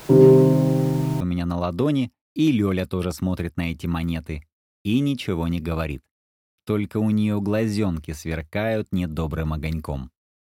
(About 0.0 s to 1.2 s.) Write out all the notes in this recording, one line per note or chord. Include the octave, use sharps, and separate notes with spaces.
C3 D#3 G3 C4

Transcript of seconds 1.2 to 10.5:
у меня на ладони, и Лёля тоже смотрит на эти монеты и ничего не говорит. Только у нее глазенки сверкают недобрым огоньком.